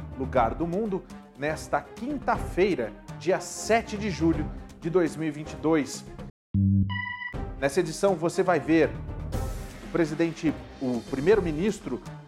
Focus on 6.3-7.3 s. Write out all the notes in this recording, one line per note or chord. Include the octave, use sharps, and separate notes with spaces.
G2
B5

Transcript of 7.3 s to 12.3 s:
Nessa edição você vai ver o presidente, o primeiro-ministro